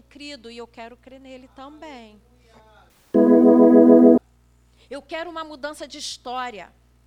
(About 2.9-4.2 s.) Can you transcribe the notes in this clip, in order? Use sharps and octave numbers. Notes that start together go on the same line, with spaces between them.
G#3 B3 E4